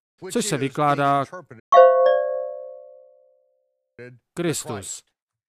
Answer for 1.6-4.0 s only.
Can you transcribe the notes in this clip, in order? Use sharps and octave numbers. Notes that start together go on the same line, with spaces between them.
C5 E5 F5 C#6
D5